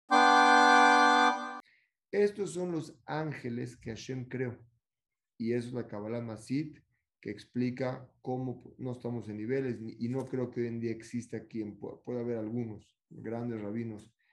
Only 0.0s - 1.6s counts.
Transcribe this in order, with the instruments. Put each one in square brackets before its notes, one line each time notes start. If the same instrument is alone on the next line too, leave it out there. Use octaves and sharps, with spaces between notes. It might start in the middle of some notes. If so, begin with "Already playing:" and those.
[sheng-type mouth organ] B3 D4 G5 C6 D6 G6